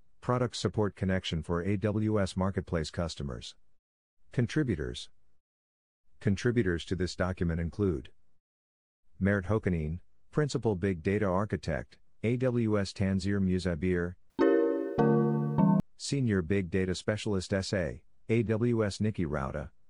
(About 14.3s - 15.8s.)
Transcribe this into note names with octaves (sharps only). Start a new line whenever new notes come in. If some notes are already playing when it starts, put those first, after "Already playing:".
C#4 E4 G4 A#4 C#5
D3 A3 C#4 F4 A#4
E3 G3 C#4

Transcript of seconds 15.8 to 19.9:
Senior Big Data Specialist SA, AWS Nikki Rouda,